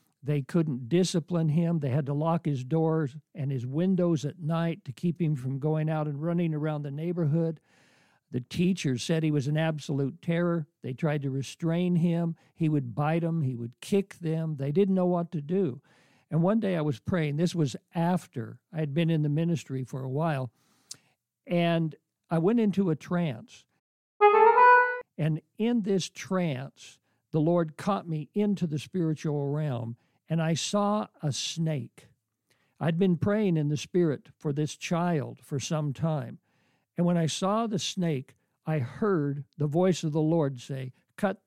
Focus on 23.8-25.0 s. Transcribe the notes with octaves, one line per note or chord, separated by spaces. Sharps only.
G#4
A4
A#4
B4